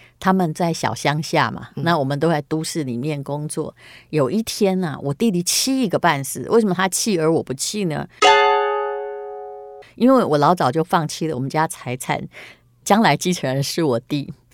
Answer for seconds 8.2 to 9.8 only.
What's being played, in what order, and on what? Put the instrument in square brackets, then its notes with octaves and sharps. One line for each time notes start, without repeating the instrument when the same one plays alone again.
[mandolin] G#4 C#5 F#5 A5